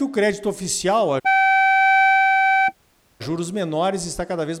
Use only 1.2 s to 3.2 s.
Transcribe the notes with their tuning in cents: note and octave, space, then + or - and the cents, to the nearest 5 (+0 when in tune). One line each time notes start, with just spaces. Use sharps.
G5 -30